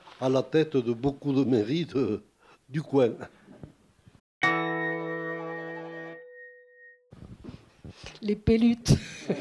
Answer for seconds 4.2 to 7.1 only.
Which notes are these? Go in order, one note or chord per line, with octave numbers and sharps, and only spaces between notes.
E3 A4 F#5 A#6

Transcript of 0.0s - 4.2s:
à la tête de beaucoup de mairies du coin.